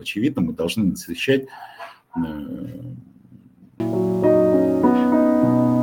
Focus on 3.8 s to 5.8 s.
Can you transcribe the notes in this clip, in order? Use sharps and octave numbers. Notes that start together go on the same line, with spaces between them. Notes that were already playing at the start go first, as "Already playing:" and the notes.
Already playing: A#2 F#3 E4
F#3
F#3 D#4 D#5
C#4
B3
D#4
B2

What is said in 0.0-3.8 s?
очевидно, мы должны насыщать э,